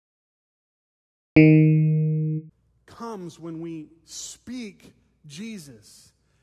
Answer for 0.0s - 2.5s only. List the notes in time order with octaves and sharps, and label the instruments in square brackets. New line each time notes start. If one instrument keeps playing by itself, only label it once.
[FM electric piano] D#3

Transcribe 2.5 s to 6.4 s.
comes when we speak Jesus